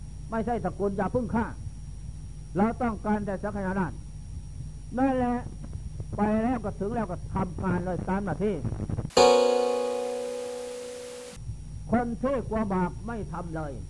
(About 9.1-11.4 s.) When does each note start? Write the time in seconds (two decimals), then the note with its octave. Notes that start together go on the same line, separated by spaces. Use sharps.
9.17 B3 C#4 F#4 A#4 C5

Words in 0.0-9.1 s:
ไม่ใช่ตระกูลอย่าพึ่งฆ่าเราต้องการแต่สักยาราชนั่นแหละไปแล้วก็ถึงแล้วก็ทำการเลยตามหน้าที่